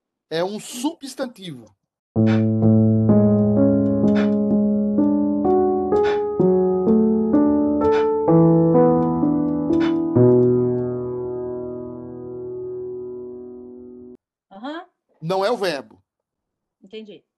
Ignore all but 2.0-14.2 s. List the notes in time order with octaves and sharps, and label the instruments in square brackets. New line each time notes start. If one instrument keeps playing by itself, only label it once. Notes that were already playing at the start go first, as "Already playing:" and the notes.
[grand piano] A2
A2
G#3
C#4
G#3
G#3
D4
F#4
G#4
F#3
A3
D4
A4
E3
B3
D4
E4
B2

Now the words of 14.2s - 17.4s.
Uhum. Não é o verbo. Entendi.